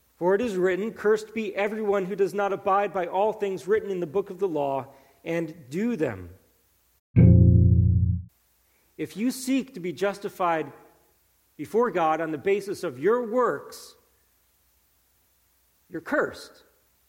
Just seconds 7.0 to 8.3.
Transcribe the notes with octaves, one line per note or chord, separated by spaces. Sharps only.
G#1 F2 A#2 F3